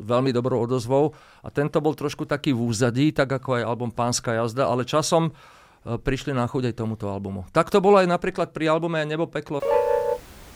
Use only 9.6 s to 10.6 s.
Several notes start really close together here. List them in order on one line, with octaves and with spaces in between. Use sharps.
C#5 A#4 D5 A5 B4